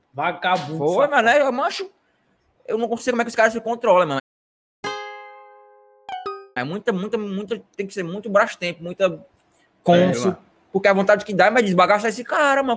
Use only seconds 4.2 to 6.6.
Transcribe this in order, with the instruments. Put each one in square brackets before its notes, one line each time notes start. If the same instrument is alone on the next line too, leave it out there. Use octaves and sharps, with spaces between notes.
[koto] G#4 C5
[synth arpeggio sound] F#5 G5
G4 D#6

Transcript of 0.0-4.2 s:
Vagabundo. Foi, mas né, eu mancho. Eu não consigo como é que os caras se controlam, mano.